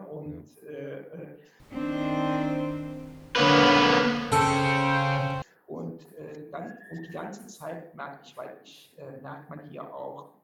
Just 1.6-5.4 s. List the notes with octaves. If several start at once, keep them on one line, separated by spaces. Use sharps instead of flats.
D#3 C4 D4
D3 A#3 B3 B4 C#5
C#3 C#4 A4 C5 G5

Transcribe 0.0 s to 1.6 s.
Und, äh, äh